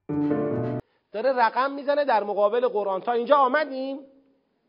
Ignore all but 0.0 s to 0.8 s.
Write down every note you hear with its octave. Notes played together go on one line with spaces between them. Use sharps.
D3
A3 D4 F4
B2